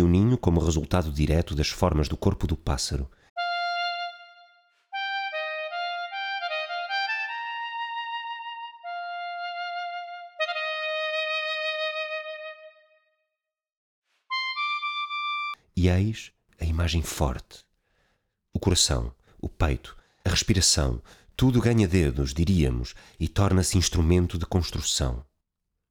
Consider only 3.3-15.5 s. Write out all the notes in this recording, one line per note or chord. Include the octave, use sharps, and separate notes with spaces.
F5
G5
D#5
F5
G5
F5
D#5
F5
G5
A5
A#5
F5
D#5
F5
D#5
C6
D6
D6
D6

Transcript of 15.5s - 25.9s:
e eis a imagem forte. O coração, o peito, a respiração, tudo ganha dedos, diríamos, e torna-se instrumento de construção.